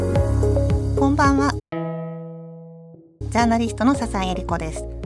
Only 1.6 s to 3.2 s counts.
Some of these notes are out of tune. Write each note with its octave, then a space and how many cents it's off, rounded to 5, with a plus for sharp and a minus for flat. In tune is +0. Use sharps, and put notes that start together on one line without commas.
E3 +0 D#5 +45